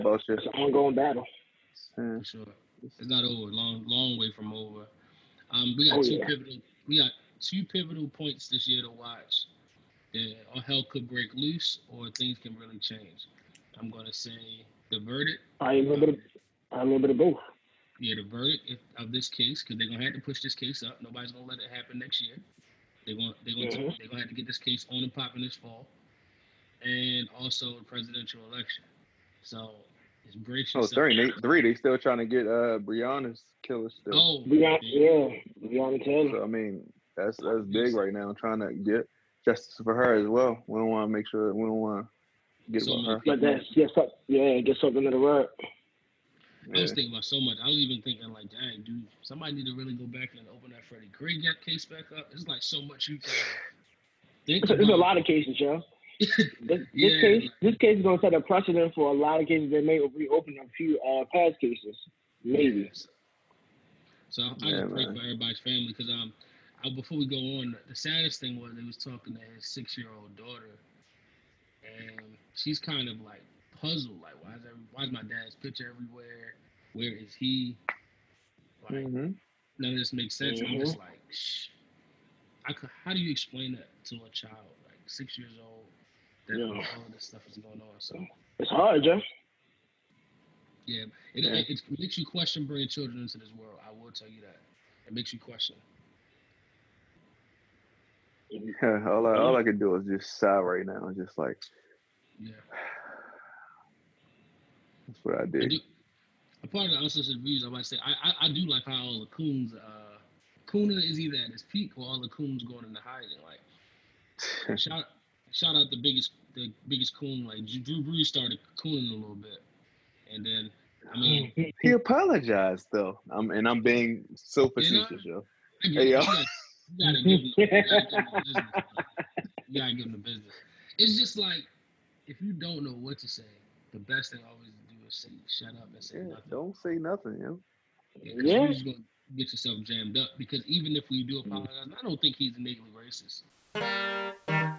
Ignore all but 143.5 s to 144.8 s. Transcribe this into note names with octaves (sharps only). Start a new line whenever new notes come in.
G#3
G3 A#3
D#3 G3
D#3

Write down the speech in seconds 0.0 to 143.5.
about your. It's an ongoing battle. Yeah. For sure. It's not over. Long, long way from over. Um, we got Oh, two yeah. pivotal. We got two pivotal points this year to watch. That all hell could break loose, or things can really change. I'm gonna say the verdict. I a little bit of, I a little bit of both. Yeah, the verdict if, of this case, because they're gonna have to push this case up. Nobody's gonna let it happen next year. They're gonna they're gonna Mhm. they're gonna have to get this case on and popping this fall, and also the presidential election. So it's brace Oh, yourself. three, they, three. Still trying to get uh Breonna's killer still. Oh, We got yeah. yeah, we got Taylor. So I mean, that's that's big right now. Trying to get justice for her as well. We don't want to make sure we don't want to get So with her. But that's yeah, so, yeah, get something in the rug. I was thinking about so much. I was even thinking like, dang, dude, somebody need to really go back and open that Freddie Gray case back up. It's like so much you can think There's a lot of cases, yo. This, this Yeah. case, this case is gonna set a precedent for a lot of cases that may reopen a few uh, past cases. Maybe. Yes. So I Yeah, just pray man. for everybody's family because um, I, before we go on, the saddest thing was they was talking to his six year old daughter, and she's kind of like puzzled, like why is every, why is my dad's picture everywhere? Where is he? Like Mhm. none of this makes sense. And I'm just like, Shh. I could, how do you explain that to a child like six years old that Yeah. all this stuff is going on? So It's hard, Jeff. yeah, it, Yeah. It, it makes you question bringing children into this world. I will tell you that. It makes you question. Yeah, all I all I can do is just sigh right now. Just like Yeah. that's what I I did. do, a part of the unsolicited views, I might say, I, I, I do like how all the coons, uh, Kuna is either at his peak or all the coons going into hiding. Like, shout, shout out the biggest, the biggest coon. Like Drew Brees started cooning a little bit, and then, I mean, He apologized though. I'm and I'm being so facetious, yo. I get Hey, it. yo. You gotta, give him, the, you gotta give him the business. You gotta give him the business. It's just like, if you don't know what to say, the best thing always to do is say, shut up and say Yeah, nothing. don't say nothing, yo. Yeah, 'cause Yeah. you're just gonna get yourself jammed up. Because even if we do apologize, I don't think he's innately racist.